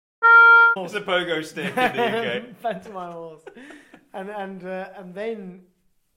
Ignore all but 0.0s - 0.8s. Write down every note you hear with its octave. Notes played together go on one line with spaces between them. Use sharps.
A#4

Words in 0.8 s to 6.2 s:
horse. It's a pogo stick in the UK. Pantomime horse. And and uh, and then